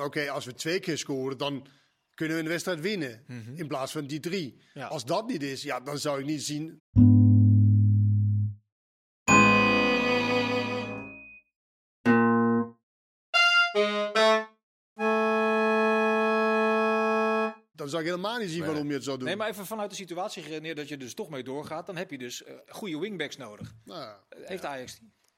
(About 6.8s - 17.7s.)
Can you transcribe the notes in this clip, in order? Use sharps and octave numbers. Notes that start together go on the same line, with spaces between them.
G#2 B3 D4
A1 G#3 B3 C5 F#6 D#7
A#2
F5
G#3
A3
A3 G#5